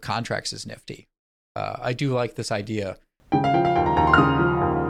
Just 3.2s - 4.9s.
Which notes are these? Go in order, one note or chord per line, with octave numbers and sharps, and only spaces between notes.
C#3 G5
F5
F3 G5
F5
D#2 G5
A#5
D#2 A#5
C6
F6
C#3 D#6
F3
D#2